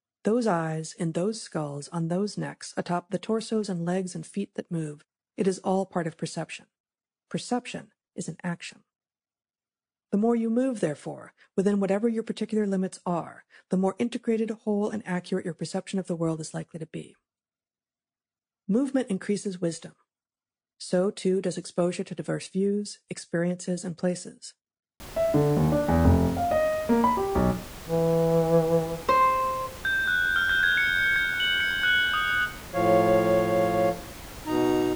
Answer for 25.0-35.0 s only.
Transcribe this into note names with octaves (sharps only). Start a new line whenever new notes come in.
E5
D3
D#2
D4
E2
F1
F5
D#5
A#3
B5
G4
B1
E3
C5
G6
F#6
F6
G6
G#6
C#7
G#6
F#7
C#7
F#6
D#6
A2 F3 C#5 F5
B2 D#4 A#5